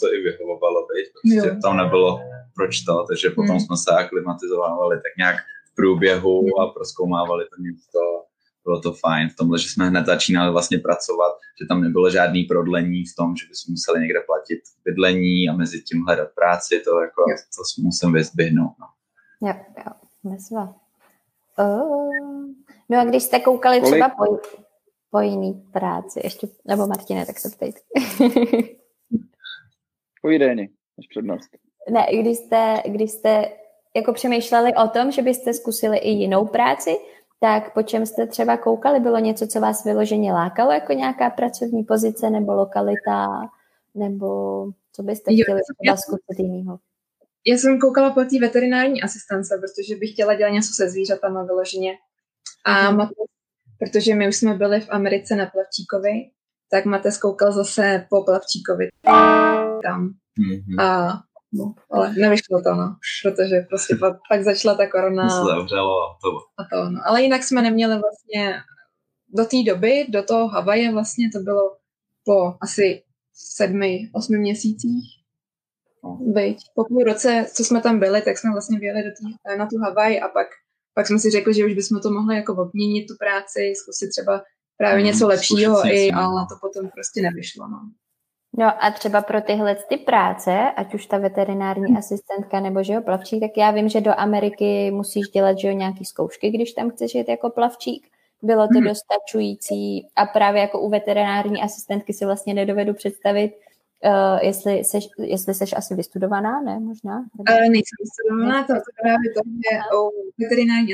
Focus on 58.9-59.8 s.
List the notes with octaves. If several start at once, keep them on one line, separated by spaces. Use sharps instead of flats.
A3 D#4 F#5 G#5 D6